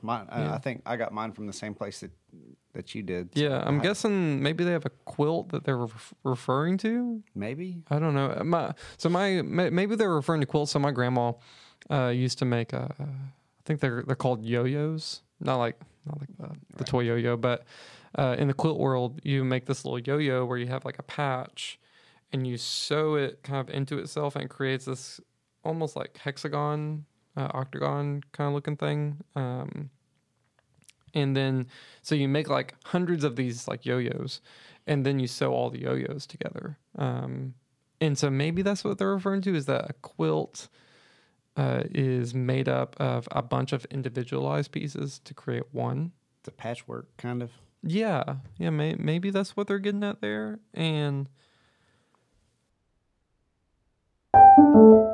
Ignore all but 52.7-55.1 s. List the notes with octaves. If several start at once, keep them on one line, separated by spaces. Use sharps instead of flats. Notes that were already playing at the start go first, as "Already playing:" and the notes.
G5
D4
A3
E5